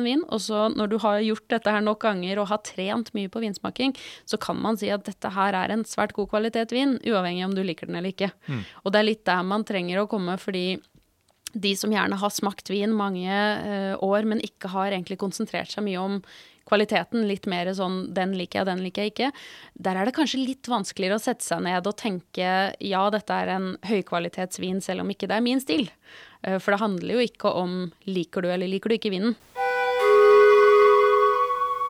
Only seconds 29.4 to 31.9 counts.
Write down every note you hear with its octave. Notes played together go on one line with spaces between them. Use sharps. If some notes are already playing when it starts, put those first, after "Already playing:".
B4 G5
G#4 C#6